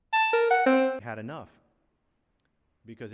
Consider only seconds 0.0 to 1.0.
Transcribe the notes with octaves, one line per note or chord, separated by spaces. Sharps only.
A5
A#4
F#5
C4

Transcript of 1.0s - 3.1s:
had enough because